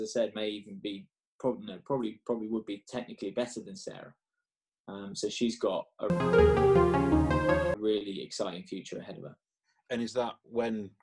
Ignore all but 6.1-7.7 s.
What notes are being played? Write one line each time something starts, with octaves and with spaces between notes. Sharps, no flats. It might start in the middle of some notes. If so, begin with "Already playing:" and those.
Already playing: F2 F3 C5
C3 G#4
A#4
D#2 G#4
D#2 G4
F3 F4
C#3 C#4
D#2 D#4
D#2 C5
F3 C#5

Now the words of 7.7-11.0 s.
really exciting future ahead of her. And is that when